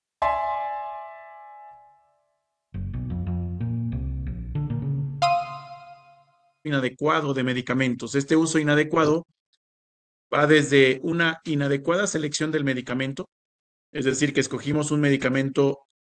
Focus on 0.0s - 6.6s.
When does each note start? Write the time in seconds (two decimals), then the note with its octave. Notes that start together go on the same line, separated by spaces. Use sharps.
0.22 D5 E5 G#5 C6
2.74 F#1
2.94 B1
3.10 F2
3.27 F2
3.60 A#2
3.92 C2
4.27 A#1
4.55 D3
4.70 A#2
4.82 C#3
5.22 F5 C6 D#6 E6 D#7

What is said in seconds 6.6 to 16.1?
inadecuado de medicamentos. Este uso inadecuado va desde una inadecuada selección del medicamento, es decir, que escogimos un medicamento